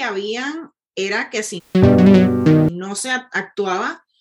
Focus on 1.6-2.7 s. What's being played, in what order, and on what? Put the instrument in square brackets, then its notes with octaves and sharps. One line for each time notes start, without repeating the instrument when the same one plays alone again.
[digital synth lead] F#3
[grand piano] G2 B2 [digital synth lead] G3
[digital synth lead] F#3
G3
F#3
D#3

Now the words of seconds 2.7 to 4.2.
no se actuaba,